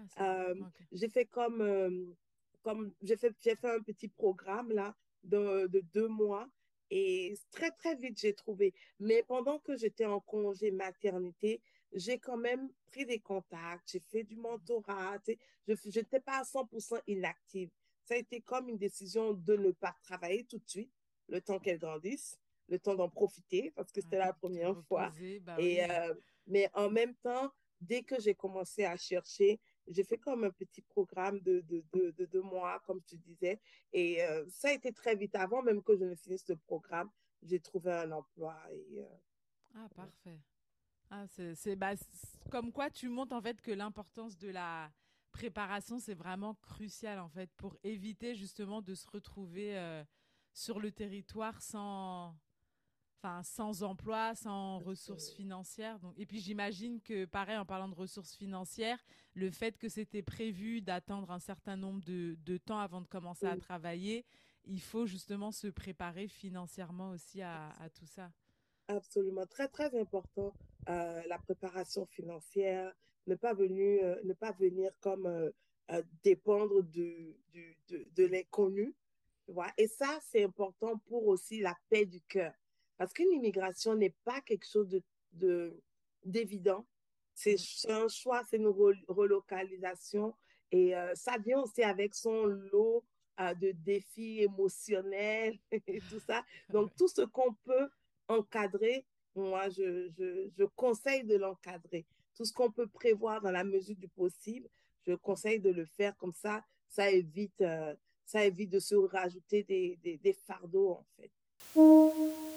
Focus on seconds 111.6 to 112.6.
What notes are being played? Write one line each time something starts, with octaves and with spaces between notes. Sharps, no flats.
D#4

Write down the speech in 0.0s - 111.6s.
Euh, j'ai fait comme, comme j'ai fait, j'ai fait un petit programme là de, de deux mois et très très vite j'ai trouvé. Mais pendant que j'étais en congé maternité, j'ai quand même pris des contacts, j'ai fait du mentorat, je n'étais pas à 100% inactive. Ça a été comme une décision de ne pas travailler tout de suite, le temps qu'elle grandisse le temps d'en profiter parce que c'était la première fois. Bah et, euh, mais en même temps, dès que j'ai commencé à chercher, j'ai fait comme un petit programme de, de, de, deux mois, comme tu disais. Et euh, ça a été très vite. Avant même que je ne finisse le programme, j'ai trouvé un emploi. Et, euh, ah, parfait. Ah, c'est bah, comme quoi tu montres en fait que l'importance de la préparation, c'est vraiment crucial en fait pour éviter justement de se retrouver sur le territoire sans, enfin sans emploi, sans ressources financières. Donc, et puis j'imagine que, pareil, en parlant de ressources financières, le fait que c'était prévu d'attendre un certain nombre de, de, temps avant de commencer à travailler, il faut justement se préparer financièrement aussi à, à tout ça. Absolument, très très important euh, la préparation financière, ne pas venir, euh, ne pas venir comme euh, dépendre de, de, de, de l'inconnu. Et ça, c'est important pour aussi la paix du cœur. Parce qu'une immigration n'est pas quelque chose de, d'évident. C'est mm. un choix, c'est une relocalisation. Et euh, ça vient aussi avec son lot euh, de défis émotionnels et tout ça. Donc, tout ce qu'on peut encadrer, moi, je, je, conseille de l'encadrer. Tout ce qu'on peut prévoir dans la mesure du possible, je conseille de le faire comme ça. Ça évite, euh, ça évite de se rajouter des, des, fardeaux, en fait.